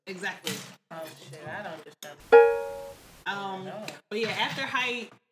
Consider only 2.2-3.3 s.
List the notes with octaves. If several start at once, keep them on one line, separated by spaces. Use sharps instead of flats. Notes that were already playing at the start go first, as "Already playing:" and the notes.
A#4 C#5 G#5